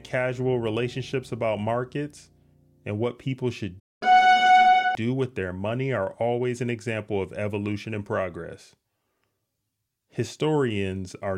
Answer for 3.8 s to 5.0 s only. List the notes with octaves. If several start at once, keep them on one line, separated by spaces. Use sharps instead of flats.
F#5